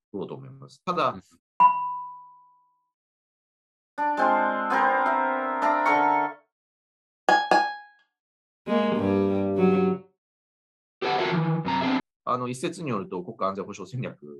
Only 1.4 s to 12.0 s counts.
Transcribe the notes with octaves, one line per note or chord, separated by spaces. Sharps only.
B5
D4
G#3 C4 F4
B3 C4 A#4
E5
D4 E5 F5 A#5
D3 A4 A#4 C#6
G#5
G#5
G#3 A#3
G2 G3
C#3 F#3
G4 A4 B4 C#5 F#5
F4 F#4 A4 A#4 C#5 E5
D#3 E3
F#2 C3 A#5
B3 C4 D4 G#4 E5